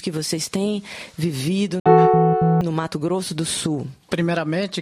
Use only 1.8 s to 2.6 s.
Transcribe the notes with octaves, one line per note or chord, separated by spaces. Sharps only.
E3 F#4 A4
E3
E3